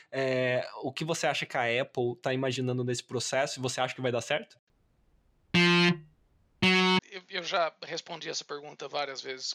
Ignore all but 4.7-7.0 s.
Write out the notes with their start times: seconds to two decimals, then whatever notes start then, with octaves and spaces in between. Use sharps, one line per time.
5.55 F3
6.63 F#3